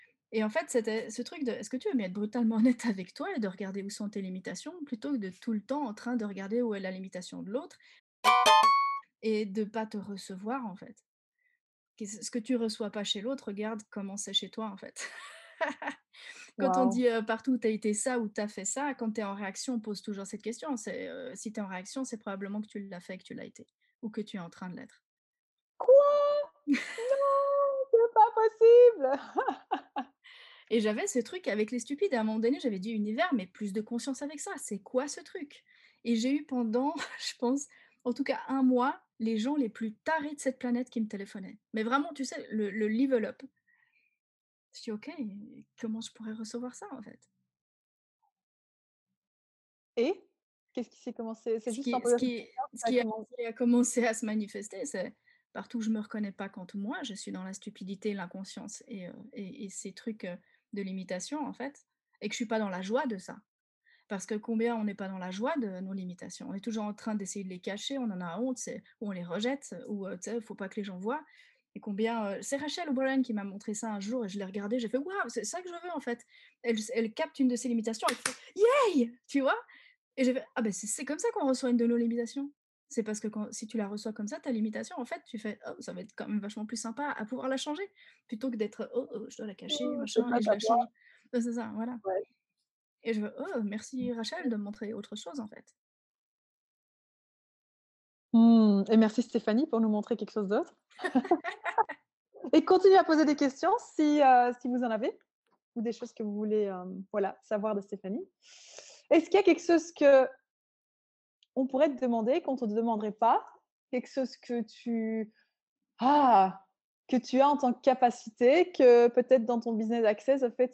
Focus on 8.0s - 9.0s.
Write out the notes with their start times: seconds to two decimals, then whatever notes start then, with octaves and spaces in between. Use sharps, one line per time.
8.24 B4 F#5 C6 D6
8.46 D#5 A5 C6
8.63 C#6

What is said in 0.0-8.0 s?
Et en fait, c'était ce truc de est-ce que tu veux être brutalement honnête avec toi et de regarder où sont tes limitations plutôt que de tout le temps en train de regarder où est la limitation de l'autre